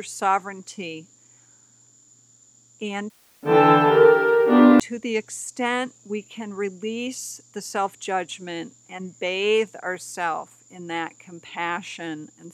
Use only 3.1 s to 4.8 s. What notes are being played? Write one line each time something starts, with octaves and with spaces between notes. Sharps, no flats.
D3 E3 G5 A5
G4 A#4
B3 D4 F4 G4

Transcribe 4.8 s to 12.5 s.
to the extent we can release the self judgment and bathe ourselves in that compassion and